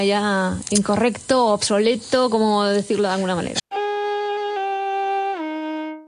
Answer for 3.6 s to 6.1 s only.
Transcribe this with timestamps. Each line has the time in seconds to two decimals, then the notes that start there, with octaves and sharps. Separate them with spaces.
3.73 G#4
4.56 G4
5.39 D#4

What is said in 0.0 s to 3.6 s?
ya incorrecto, obsoleto, como decirlo de alguna manera.